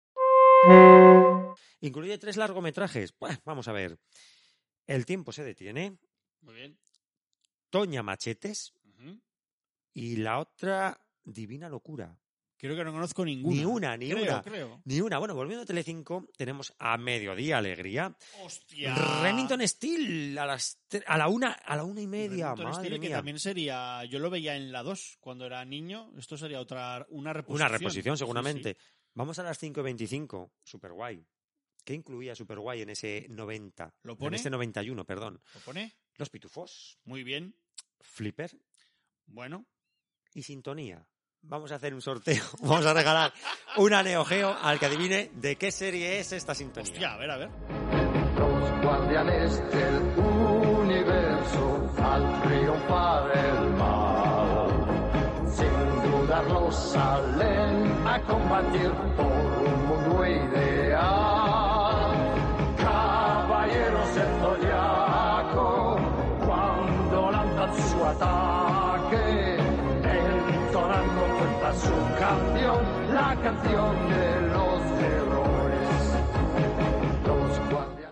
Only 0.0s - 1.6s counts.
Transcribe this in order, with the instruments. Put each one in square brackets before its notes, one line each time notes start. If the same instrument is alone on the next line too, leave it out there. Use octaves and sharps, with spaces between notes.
[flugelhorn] C5
[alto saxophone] F#3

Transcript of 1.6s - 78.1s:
Incluye tres largometrajes. Pues, vamos a ver. El tiempo se detiene, Muy bien. Toña Machetes y la otra Divina Locura. Creo que no conozco ninguna. Ni una, ni Creo, una. Creo. Ni una. Bueno, volviendo a Telecinco, tenemos a mediodía alegría. Hostia. Remington Steel a las a la una a la una y media. Remington Madre que también sería, yo lo veía en la 2 cuando era niño, esto sería otra una reposición. Una reposición, seguramente. sí. Vamos a las 5.25. Super guay. ¿Qué incluía Super guay en ese 90? ¿Lo En pone? ese 91, perdón. ¿Lo pone? Los pitufos, Muy bien. Flipper Bueno, y sintonía. Vamos a hacer un sorteo. Vamos a regalar una Neo Geo al que adivine de qué serie es esta sintonía. hostia, a ver, a ver. Los guardianes del universo al triunfar el mal, sin dudarlo salen a combatir por un mundo ideal. Contra su canción, la canción de los héroes. Los guardianes.